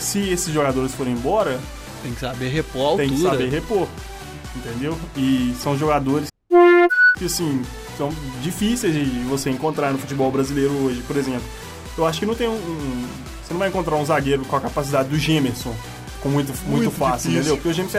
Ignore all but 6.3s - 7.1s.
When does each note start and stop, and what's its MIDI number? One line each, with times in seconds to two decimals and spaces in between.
6.52 6.85 65
6.90 7.09 90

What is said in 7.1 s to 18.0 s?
que, assim, são difíceis de você encontrar no futebol brasileiro hoje. Por exemplo, eu acho que não tem um. um- você não vai encontrar um zagueiro com a capacidade do Gemerson com muito, muito, fácil, difícil. entendeu? Porque o Gemerson